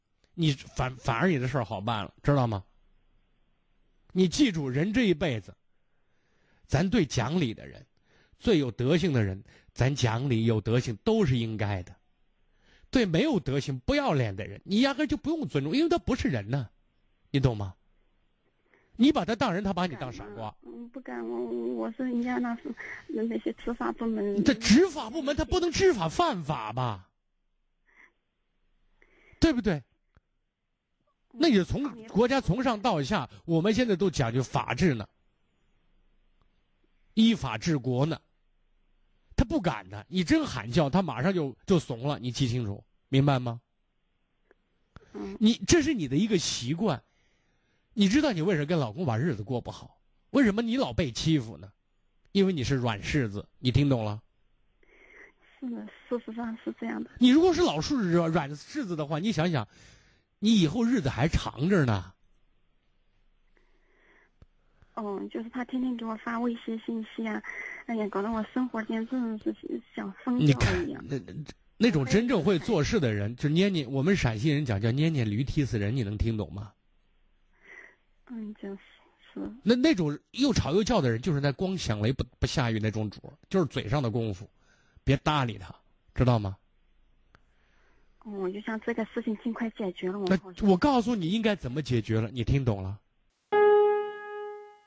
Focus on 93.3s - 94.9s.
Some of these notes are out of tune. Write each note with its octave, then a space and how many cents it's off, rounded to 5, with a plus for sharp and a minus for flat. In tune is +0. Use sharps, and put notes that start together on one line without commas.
G#4 +0